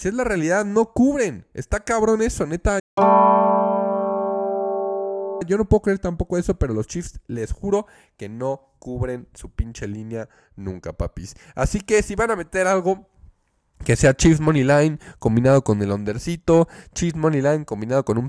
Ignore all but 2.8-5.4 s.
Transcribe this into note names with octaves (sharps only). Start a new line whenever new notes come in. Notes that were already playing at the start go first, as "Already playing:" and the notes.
G3 A3